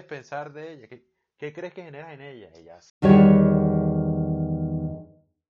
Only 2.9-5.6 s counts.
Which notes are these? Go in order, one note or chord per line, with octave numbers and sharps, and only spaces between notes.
E2 D#3 G3 F#4 C#5